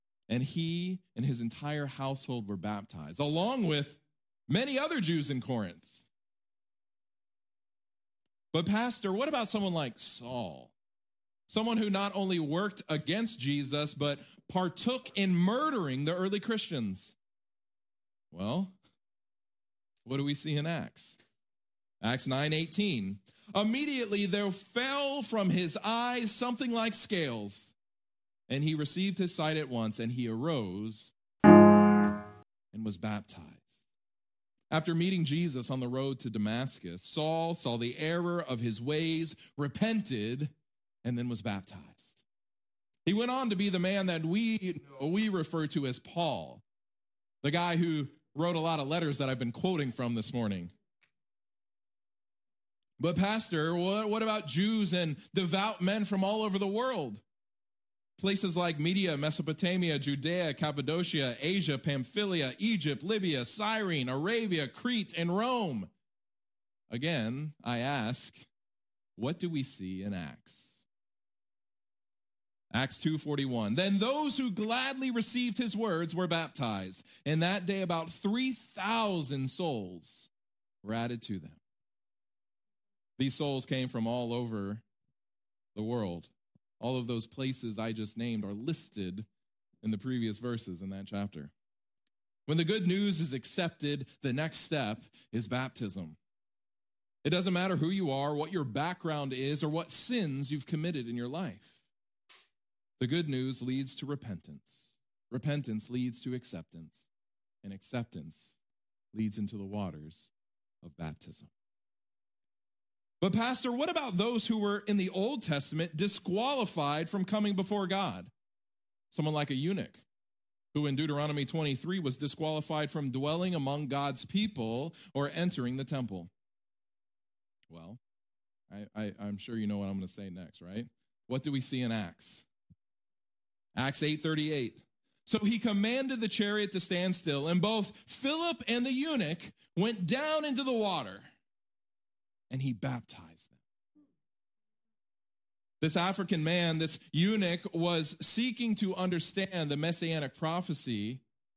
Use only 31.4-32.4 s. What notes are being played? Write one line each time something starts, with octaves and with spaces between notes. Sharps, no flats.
G#2 F3 G#3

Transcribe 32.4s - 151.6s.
and was baptized. After meeting Jesus on the road to Damascus, Saul saw the error of his ways, repented, and then was baptized. He went on to be the man that we, we refer to as Paul, the guy who wrote a lot of letters that I've been quoting from this morning. But, Pastor, what, about Jews and devout men from all over the world? Places like Media, Mesopotamia, Judea, Cappadocia, Asia, Pamphylia, Egypt, Libya, Cyrene, Arabia, Crete, and Rome. Again, I ask, what do we see in Acts? Acts 2:41. Then those who gladly received his words were baptized, and that day about 3,000 souls were added to them. These souls came from all over the world. All of those places I just named are listed in the previous verses in that chapter. When the good news is accepted, the next step is baptism. It doesn't matter who you are, what your background is, or what sins you've committed in your life. The good news leads to repentance. Repentance leads to acceptance, and acceptance leads into the waters of baptism. But, Pastor, what about those who were in the Old Testament disqualified from coming before God? Someone like a eunuch, who in Deuteronomy 23 was disqualified from dwelling among God's people or entering the temple. Well, I, I, I'm sure you know what I'm going to say next, right? What do we see in Acts? Acts 8:38. So he commanded the chariot to stand still, and both Philip and the eunuch went down into the water and he baptized them. This African man, this eunuch, was seeking to understand the messianic prophecy